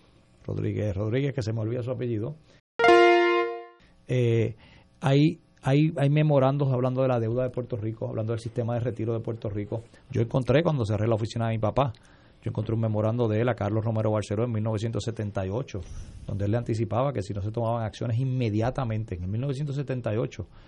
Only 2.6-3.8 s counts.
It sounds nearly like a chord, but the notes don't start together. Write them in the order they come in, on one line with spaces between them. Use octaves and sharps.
A#4 F5 F4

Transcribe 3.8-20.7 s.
eh, hay hay, hay memorandos hablando de la deuda de Puerto Rico, hablando del sistema de retiro de Puerto Rico. Yo encontré cuando cerré la oficina de mi papá, yo encontré un memorando de él a Carlos Romero Barceló en 1978, donde él le anticipaba que si no se tomaban acciones inmediatamente, en 1978,